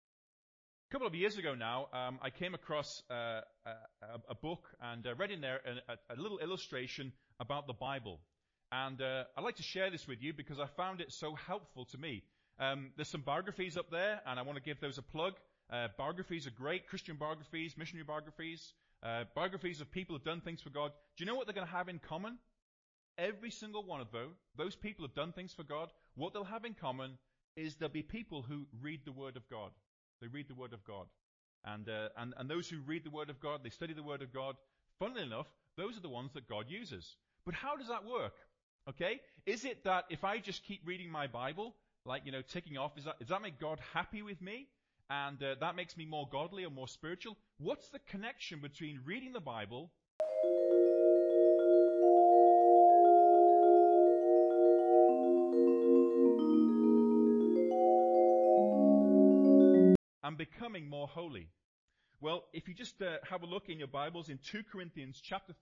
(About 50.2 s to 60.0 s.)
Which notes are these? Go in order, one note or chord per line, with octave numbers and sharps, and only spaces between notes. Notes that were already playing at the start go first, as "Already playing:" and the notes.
Already playing: D#5
C5
F4
A#4
F4
D#5
F4
A#4
F4
D#5
F4
A#4
F4
F5
F4
A#4
F4
F5
F4
G#4
F4
D#5
F4
G#4
F4
D#5
F4
A#4
F#5
D#5
F4
A#4
F#5
D#5
C4
F4
C4
A#4
C4
F4
C4
A#4
A#3
D#4
A#3
G#4
A#3
D#4
A#3
G#4
F4
C5
F#5
D#5
F4
C5
F#5
D#5
G#3
C#4
C#5
F#4
G#3
C#4
C#5
F#4
F#3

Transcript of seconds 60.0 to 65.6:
and becoming more holy? Well, if you just uh, have a look in your Bibles in 2 Corinthians chapter